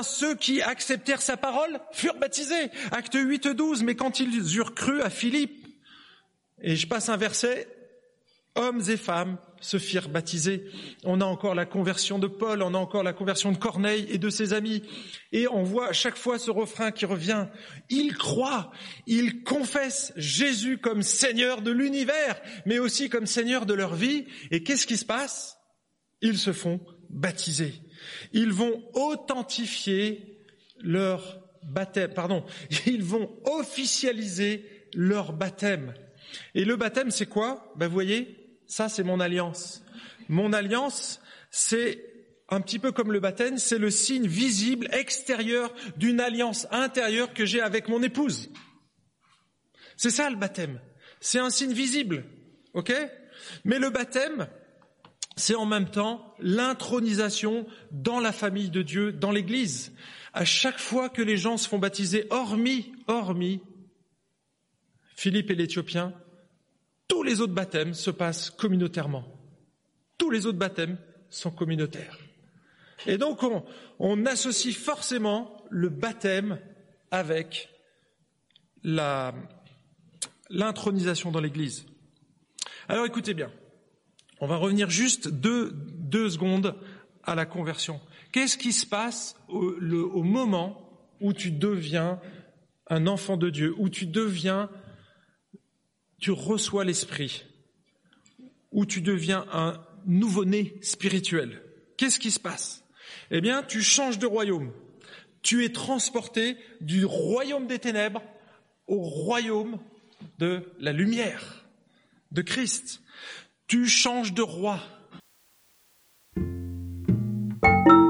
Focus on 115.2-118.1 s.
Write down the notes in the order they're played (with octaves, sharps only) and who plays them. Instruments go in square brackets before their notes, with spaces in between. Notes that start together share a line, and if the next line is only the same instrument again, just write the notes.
[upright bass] F2 F4
A#2 G#3
[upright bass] F#1 F#2 [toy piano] A4 G5
[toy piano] E4 E6